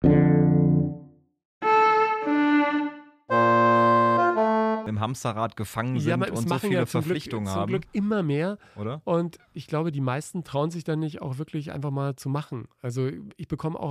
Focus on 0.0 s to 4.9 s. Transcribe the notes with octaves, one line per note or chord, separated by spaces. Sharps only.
F2 D3
A4
D4
A#2 C5
F4
A3